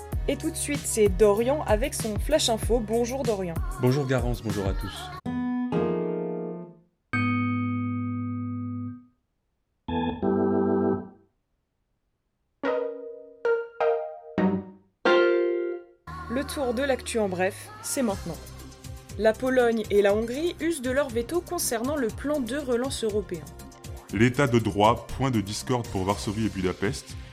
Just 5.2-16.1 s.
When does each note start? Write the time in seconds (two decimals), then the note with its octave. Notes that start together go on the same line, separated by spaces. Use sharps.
5.26 B3
5.72 F3 A3 A#3 D#4 G#4
7.13 G#2 B3 D#6 G6 C#7
9.88 E2 A3 B3 G#5 A5
10.22 G2 G3 A3 B3 E4 G4
12.63 C#4 A#4 B4 D#5
13.45 A#4 F6
13.80 A#4 D#5 F5 G5
14.38 G2 F#3 G3 D#4 A#5
15.05 F4 G4 A#4 C5